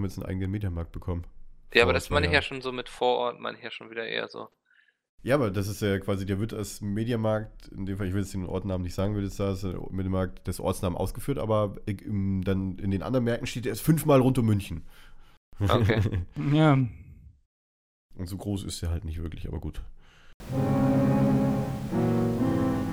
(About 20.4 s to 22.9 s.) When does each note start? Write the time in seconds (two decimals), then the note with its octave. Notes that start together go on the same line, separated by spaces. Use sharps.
20.51 F1 G#2 C#3 G#3 C4 C#4
21.91 A#2 E3 F#3 A#3
22.33 F1 B1 G#2 E3 C4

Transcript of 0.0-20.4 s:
jetzt einen eigenen Mediamarkt bekommen. ja, aber das meine ich ja schon so mit Vorort, meine ich ja schon wieder eher so. Ja, aber das ist ja quasi, der wird als Mediamarkt, in dem Fall, ich will jetzt den Ortsnamen nicht sagen, wird jetzt da Mediamarkt des Ortsnamen ausgeführt, aber im, dann in den anderen Märkten steht er erst fünfmal rund um München. Okay. Ja, Und so groß ist er halt nicht wirklich, aber gut.